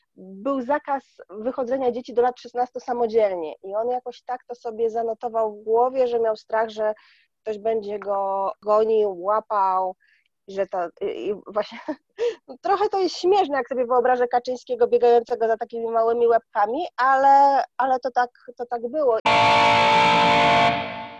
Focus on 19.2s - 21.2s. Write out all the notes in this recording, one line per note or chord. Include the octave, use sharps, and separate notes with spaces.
A#3 D4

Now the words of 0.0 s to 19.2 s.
był zakaz wychodzenia dzieci do lat 16 samodzielnie. I on jakoś tak to sobie zanotował w głowie, że miał strach, że ktoś będzie go gonił, łapał, że to i właśnie no trochę to jest śmieszne, jak sobie wyobrażę Kaczyńskiego biegającego za takimi małymi łebkami, ale, ale to, tak, to tak było.